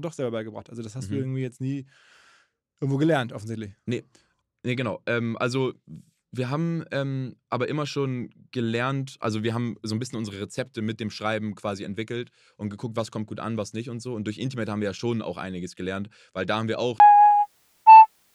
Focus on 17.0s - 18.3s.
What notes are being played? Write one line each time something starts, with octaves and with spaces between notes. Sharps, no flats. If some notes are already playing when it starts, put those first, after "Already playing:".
Already playing: G#5
A5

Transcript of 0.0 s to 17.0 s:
doch selber beigebracht. Also das hast du Mhm. irgendwie jetzt nie irgendwo gelernt, offensichtlich. Nee, genau. Ähm, also wir haben ähm, aber immer schon gelernt, also wir haben so ein bisschen unsere Rezepte mit dem Schreiben quasi entwickelt und geguckt, was kommt gut an, was nicht und so. Und durch Intimate haben wir ja schon auch einiges gelernt, weil da haben wir auch